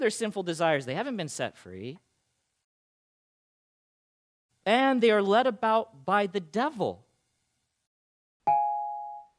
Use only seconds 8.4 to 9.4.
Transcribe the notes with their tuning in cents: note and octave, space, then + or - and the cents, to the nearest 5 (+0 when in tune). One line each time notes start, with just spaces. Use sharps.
F5 +0 G#5 +0